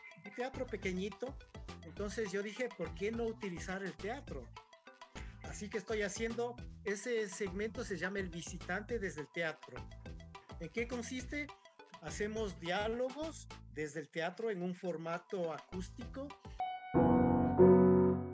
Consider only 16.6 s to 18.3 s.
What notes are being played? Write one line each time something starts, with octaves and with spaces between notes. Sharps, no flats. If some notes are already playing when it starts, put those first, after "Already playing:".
Already playing: F#5
F#1 E2 E3
F#2 C#3 F#3 B3